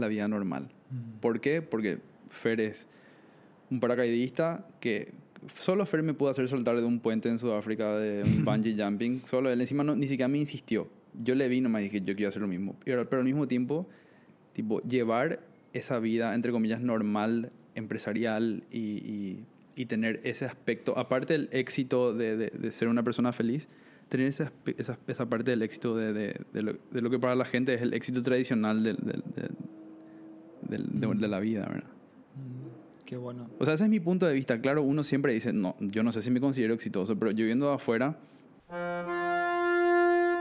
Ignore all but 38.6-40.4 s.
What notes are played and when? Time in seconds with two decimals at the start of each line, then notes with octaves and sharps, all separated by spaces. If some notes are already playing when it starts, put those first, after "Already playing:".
38.70 F3
39.07 F4